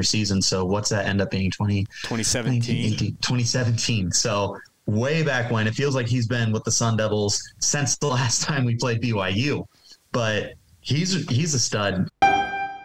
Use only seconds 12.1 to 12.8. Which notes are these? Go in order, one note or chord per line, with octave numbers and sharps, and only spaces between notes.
G5